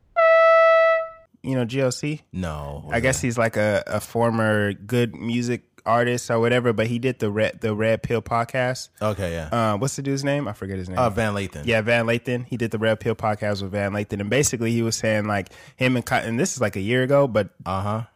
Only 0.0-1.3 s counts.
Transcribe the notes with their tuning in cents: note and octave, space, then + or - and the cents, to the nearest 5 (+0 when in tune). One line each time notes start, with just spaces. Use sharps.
E5 -10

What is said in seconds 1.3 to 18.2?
You know GLC. No, I guess he's like a, a former good music artist or whatever, but he did the red the Red Pill podcast. Okay, yeah. Uh, what's the dude's name? I forget his name. Uh, Van Lathan. Yeah, Van Lathan. He did the Red Pill podcast with Van Lathan, and basically he was saying like him and Ka- and this is like a year ago, but Uh huh.